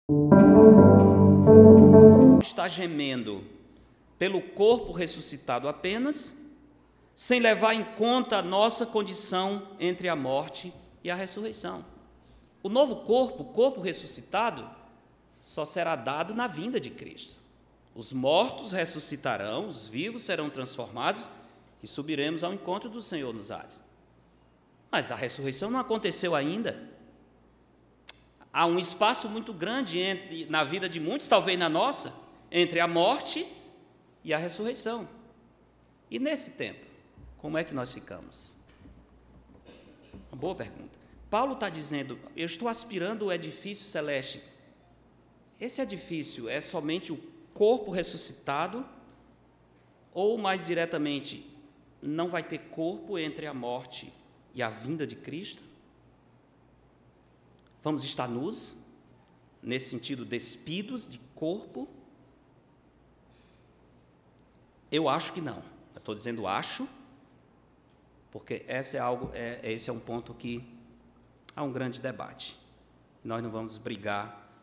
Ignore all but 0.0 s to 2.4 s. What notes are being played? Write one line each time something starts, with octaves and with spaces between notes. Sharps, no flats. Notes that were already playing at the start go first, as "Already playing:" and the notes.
D3
G3
D3
A3
G2 G3
D3
G2 A3
A3
G3
D3
A3
F2 C4